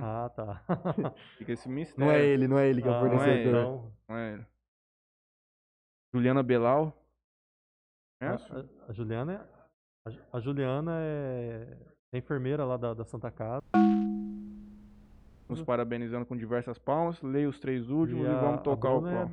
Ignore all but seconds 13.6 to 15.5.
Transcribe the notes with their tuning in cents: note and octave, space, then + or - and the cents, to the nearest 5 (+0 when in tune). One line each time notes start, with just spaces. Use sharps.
G#3 +0 E4 +0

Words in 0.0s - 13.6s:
Ah, tá. Fica esse mistério. Não é ele, não é ele que é o Ah, fornecedor. então, Não é ele. Juliana Belau. A, Conhece? a- a Juliana é, a, a Juliana é, é enfermeira lá da, da Santa Casa.